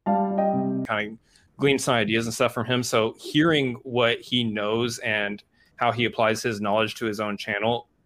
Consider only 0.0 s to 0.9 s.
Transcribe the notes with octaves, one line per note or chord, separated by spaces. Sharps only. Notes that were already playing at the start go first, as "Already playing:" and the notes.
G3 F5 A5
G3
D#5 G5
C3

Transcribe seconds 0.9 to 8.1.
kind of glean some ideas and stuff from him. So hearing what he knows and how he applies his knowledge to his own channel,